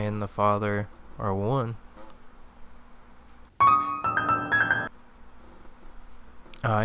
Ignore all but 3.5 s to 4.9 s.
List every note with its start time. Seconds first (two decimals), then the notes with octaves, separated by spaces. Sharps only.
3.60 C#6
3.67 D#6
4.04 E6
4.17 G6
4.29 E6
4.52 G#6
4.60 G6
4.71 G6